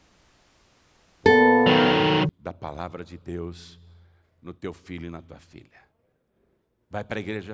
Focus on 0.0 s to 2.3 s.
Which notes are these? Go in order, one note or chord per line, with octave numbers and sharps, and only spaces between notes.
A#2 B3 A4
D#3 F#3